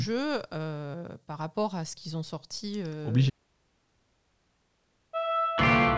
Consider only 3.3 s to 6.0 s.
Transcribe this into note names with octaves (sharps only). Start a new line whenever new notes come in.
E5
C2 A#2 D3 E3 A3 F4 G4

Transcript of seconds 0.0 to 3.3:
jeu euh, par rapport à ce qu'ils ont sorti euh,